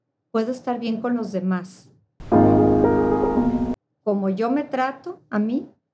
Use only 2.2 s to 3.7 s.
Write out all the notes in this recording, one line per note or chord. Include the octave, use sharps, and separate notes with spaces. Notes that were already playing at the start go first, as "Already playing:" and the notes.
G#1 G#2 D#3 A#3 F4
G#4
A#4
G#4
G#4
A#4
B1 B2 A#3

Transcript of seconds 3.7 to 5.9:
Como yo me trato a mí,